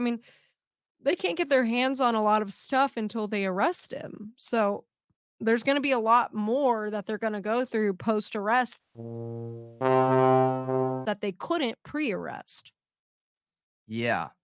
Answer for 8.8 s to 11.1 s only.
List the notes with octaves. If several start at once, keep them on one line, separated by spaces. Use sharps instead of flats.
A#2
C3
C3
C3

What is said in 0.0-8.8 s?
I mean, they can't get their hands on a lot of stuff until they arrest him. So there's going to be a lot more that they're going to go through post arrest